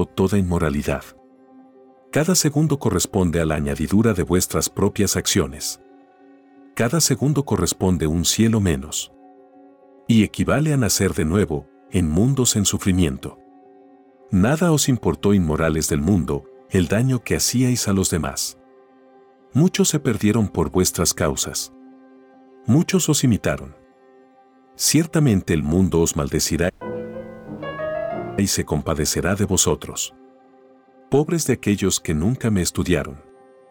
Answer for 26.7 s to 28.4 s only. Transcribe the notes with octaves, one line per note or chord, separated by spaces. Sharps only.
A2 F3 G#3 B4
C5
G#2 D#3 G#3
C#5
D#5
E5
A#2 F3 G#3 F5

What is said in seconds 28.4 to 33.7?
y se compadecerá de vosotros. Pobres de aquellos que nunca me estudiaron.